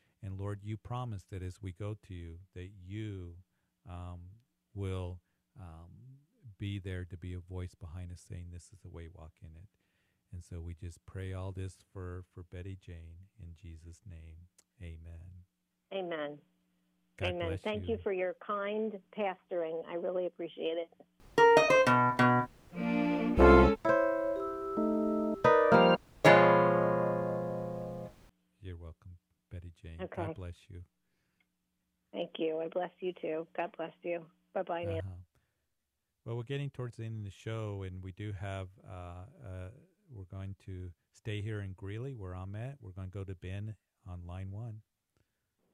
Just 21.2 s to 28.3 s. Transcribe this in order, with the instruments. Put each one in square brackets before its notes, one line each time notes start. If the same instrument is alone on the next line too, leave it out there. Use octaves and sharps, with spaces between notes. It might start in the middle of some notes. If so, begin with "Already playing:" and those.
[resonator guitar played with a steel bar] A#4
D#5
C5
B2
B2
[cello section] F3 A#3 D4
[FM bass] C2 [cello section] G#3 C#4 A4 [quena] F4
[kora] E4 C5 [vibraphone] C#5
[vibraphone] G4 E6
[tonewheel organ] A3 D#4
[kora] D#4 B4 [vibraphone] A#4 [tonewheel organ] D5
[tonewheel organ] F3 C5 F6 [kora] G3 A#3
[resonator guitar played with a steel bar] B2 F3 G#3 C#5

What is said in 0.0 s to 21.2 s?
And Lord, you promise that as we go to you, that you um, will um, be there to be a voice behind us saying, This is the way, walk in it. And so we just pray all this for, for Betty Jane in Jesus' name. Amen. Amen. God Amen. Thank you. you for your kind pastoring. I really appreciate it.